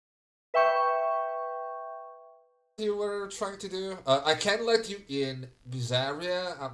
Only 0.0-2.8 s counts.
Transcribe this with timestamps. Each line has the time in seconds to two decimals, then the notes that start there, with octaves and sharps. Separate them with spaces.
0.54 B4 E5 G5 C#6 G6